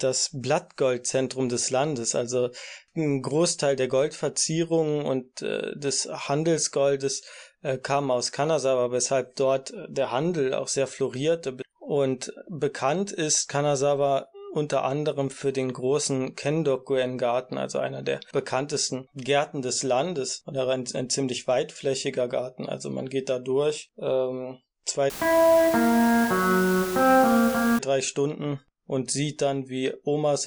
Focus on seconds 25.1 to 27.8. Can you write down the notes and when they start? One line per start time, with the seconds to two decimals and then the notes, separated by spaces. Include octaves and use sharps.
25.22 E4
25.74 A#3
26.31 F#3
26.96 C4
27.24 A#3
27.55 A#3